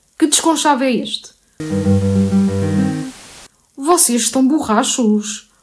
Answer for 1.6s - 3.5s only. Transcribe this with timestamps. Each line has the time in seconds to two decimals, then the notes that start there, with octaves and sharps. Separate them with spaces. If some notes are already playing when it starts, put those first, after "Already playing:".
Already playing: D#3
1.70 G2
1.85 G2
2.01 G2
2.15 G3
2.31 G3
2.47 G2
2.62 D#3
2.78 C4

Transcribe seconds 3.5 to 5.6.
Vocês estão borrachos!